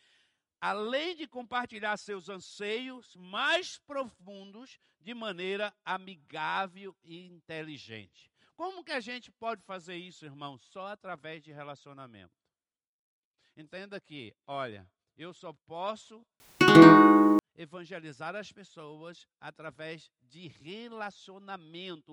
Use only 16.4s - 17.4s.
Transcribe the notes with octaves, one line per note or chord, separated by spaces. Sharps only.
F#4
G#3
E3
D#4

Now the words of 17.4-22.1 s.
evangelizar as pessoas através de relacionamento.